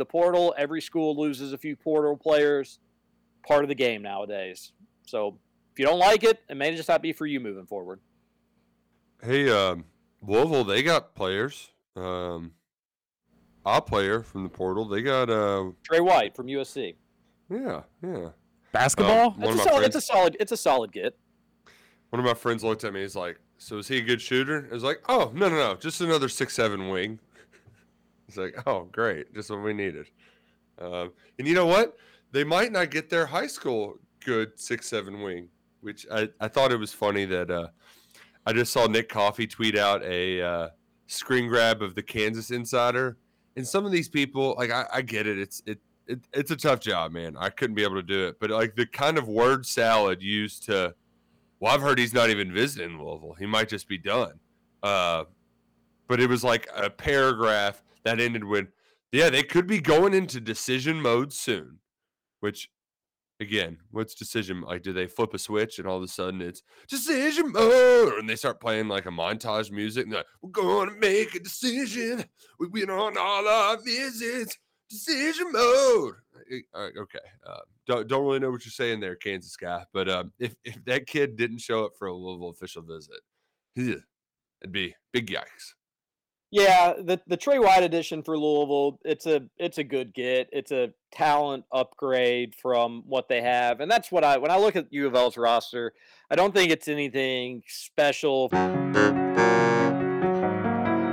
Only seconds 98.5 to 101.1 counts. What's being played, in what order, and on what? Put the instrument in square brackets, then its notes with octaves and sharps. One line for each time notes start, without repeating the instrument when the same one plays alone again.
[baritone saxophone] F#2 [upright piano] F#3
[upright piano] C#3
[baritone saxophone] G#2 [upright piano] C#4
[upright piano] F#4
[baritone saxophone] A#2 [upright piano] F#3
[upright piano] C#3
C#4
F#4
F#3
G#2
A#3
E4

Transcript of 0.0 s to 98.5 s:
the portal. Every school loses a few portal players. Part of the game nowadays. So if you don't like it, it may just not be for you moving forward. Hey, um, Louisville, they got players. Um, a player from the portal. They got uh, Tre White from USC. yeah, yeah. Basketball. Um, It's a, my solid, it's a solid. It's a solid get. one of my friends looked at me. He's like, "So is he a good shooter?" I was like, "Oh, no, no, no, just another six seven wing." He's like, "Oh, great, just what we needed." Um, and you know what? They might not get their high school good six seven wing, which I, I thought it was funny that uh, I just saw Nick Coffey tweet out a uh, screen grab of the Kansas Insider, and some of these people, like I, I get it, it's it, it it's a tough job, man. I couldn't be able to do it, but like the kind of word salad used to, well, I've heard he's not even visiting Louisville. He might just be done. Uh, but it was like a paragraph that ended with, yeah, they could be going into decision mode soon, which again, what's decision? Like, do they flip a switch and all of a sudden it's decision mode, and they start playing like a montage music? And they're like, we're going to make a decision. We win on all our visits. Decision mode. Okay. Uh, don't don't really know what you're saying there, Kansas guy. But um, if if that kid didn't show up for a Louisville official visit, it'd be big yikes. Yeah, the the Tre White edition for Louisville, it's a it's a good get. It's a talent upgrade from what they have. And that's what I when I look at U of L's roster, I don't think it's anything special